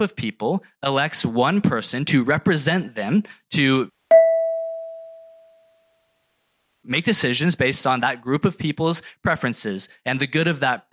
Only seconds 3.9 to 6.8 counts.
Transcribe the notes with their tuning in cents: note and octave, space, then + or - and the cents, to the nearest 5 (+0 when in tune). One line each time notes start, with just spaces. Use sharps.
E5 -10